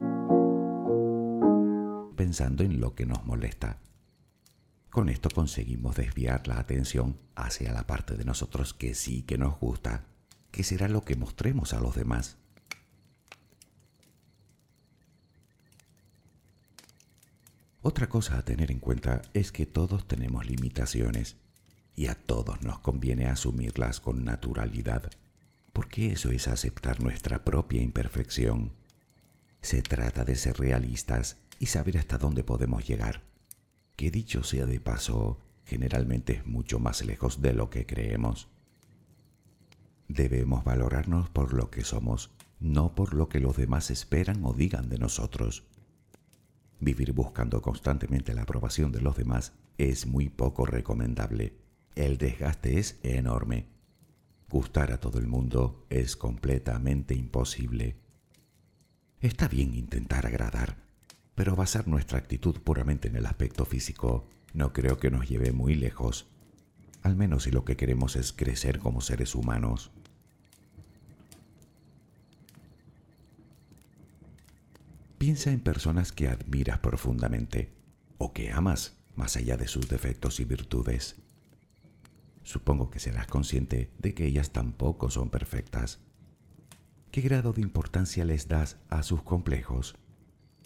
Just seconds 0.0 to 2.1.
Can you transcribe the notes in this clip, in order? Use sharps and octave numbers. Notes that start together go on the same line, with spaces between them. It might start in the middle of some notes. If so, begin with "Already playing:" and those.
Already playing: A#2 F3 C#4
F3 A#3 C#4 F4
A#2 A#3 F4
G#3 D#4 G#4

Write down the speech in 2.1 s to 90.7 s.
pensando en lo que nos molesta. Con esto conseguimos desviar la atención hacia la parte de nosotros que sí que nos gusta, que será lo que mostremos a los demás. Otra cosa a tener en cuenta es que todos tenemos limitaciones y a todos nos conviene asumirlas con naturalidad, porque eso es aceptar nuestra propia imperfección. Se trata de ser realistas y saber hasta dónde podemos llegar, que dicho sea de paso, generalmente es mucho más lejos de lo que creemos. Debemos valorarnos por lo que somos, no por lo que los demás esperan o digan de nosotros. Vivir buscando constantemente la aprobación de los demás es muy poco recomendable. El desgaste es enorme. Gustar a todo el mundo es completamente imposible. Está bien intentar agradar, pero basar nuestra actitud puramente en el aspecto físico no creo que nos lleve muy lejos, al menos si lo que queremos es crecer como seres humanos. Piensa en personas que admiras profundamente o que amas más allá de sus defectos y virtudes. Supongo que serás consciente de que ellas tampoco son perfectas ¿Qué grado de importancia les das a sus complejos?